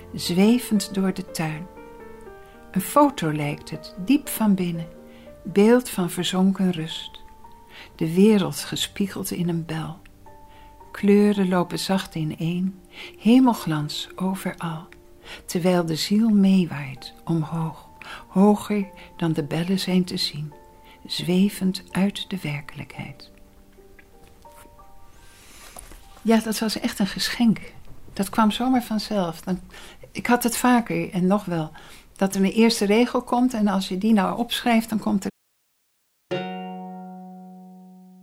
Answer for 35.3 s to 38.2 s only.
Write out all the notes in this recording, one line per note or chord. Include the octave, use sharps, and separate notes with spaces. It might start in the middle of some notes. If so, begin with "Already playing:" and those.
F#3 A#4 A#5